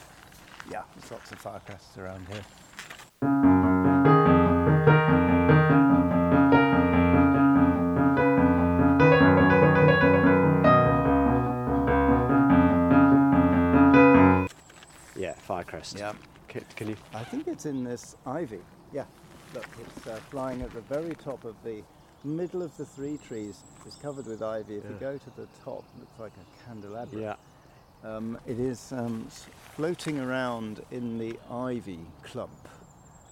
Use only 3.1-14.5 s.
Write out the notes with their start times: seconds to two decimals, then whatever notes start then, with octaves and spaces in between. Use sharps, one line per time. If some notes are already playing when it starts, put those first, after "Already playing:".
3.22 C#3
3.43 F#2
3.63 F#2
3.84 C#3
4.05 D#3 G#4
4.26 F2
4.46 F2
4.67 D#3
4.87 D#3 A#4
5.08 F2
5.28 F2
5.49 D#3
5.70 C#3
5.90 F2
6.11 F2
6.32 C#3
6.52 C#3 A#4
6.72 F2
6.93 F2
7.13 C#3
7.34 C#3
7.55 F2
7.75 F2
7.96 C#3
8.17 C#3 B4
8.37 F2
8.58 F2
8.79 C#3
8.99 D#3 B4
9.12 C#5
9.20 F#2 B4
9.37 F#2 C#5
9.50 B4
9.62 D#3 C#5
9.75 B4
9.82 D#3
9.88 C#5
10.01 F#2 B4
10.13 C#5
10.23 F#2 B4
10.43 D#3
10.64 B2 D#5
10.85 C#2
11.05 C#2
11.26 B2
11.47 B2
11.67 C#2
11.87 C#2
12.08 B2
12.29 C#3
12.50 F2
12.70 F2
12.91 C#3
13.11 C#3
13.32 F2
13.53 F2
13.73 C#3
13.93 C#3 B4
14.14 F#2